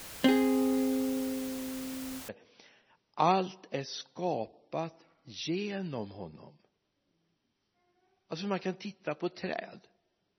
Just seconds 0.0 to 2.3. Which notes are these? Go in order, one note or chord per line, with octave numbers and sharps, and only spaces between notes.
C4 G#4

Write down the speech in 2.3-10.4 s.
Det allt är skapat genom honom. Alltså man kan titta på träd